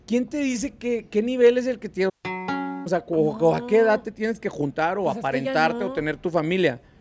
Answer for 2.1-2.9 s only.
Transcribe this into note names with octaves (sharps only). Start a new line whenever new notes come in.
F#3
C#4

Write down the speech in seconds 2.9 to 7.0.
O sea, o- o a qué edad te tienes que juntar o Pues es que ya aparentarte no. o tener tu familia,